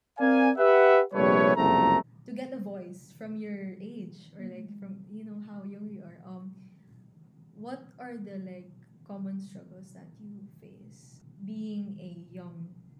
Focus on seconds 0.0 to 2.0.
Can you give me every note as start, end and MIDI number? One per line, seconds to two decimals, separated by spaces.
0.19 0.50 60
0.19 0.50 70
0.19 0.50 74
0.19 0.50 77
0.19 0.50 80
0.57 1.01 67
0.57 1.01 71
0.57 1.01 76
0.57 1.01 78
1.14 1.55 34
1.14 1.55 48
1.14 1.55 55
1.14 1.55 57
1.14 1.55 71
1.14 1.55 73
1.55 1.99 30
1.55 1.99 36
1.55 1.99 41
1.55 1.99 57
1.55 1.99 82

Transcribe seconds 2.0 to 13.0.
to get a voice from your age or like from, you know, how young you are. Um, what are the like common struggles that you face being a young